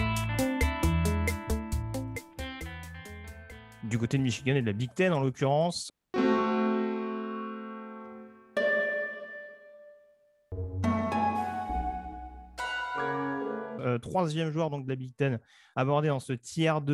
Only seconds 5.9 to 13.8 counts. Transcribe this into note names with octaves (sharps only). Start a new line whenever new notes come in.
A3 C4 F#4
D5
F#2
A3
G#5
F#5
B1
F5 F#5 B5
C#3 A#4 D6 G#6
A3 B4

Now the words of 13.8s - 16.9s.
Euh, troisième joueur donc de la Big Ten abordé dans ce tiers 2.